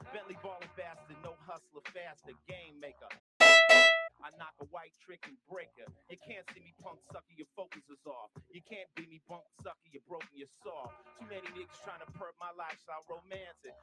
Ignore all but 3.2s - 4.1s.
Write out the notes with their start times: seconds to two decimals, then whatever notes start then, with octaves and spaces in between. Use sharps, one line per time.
3.41 E5
3.70 E5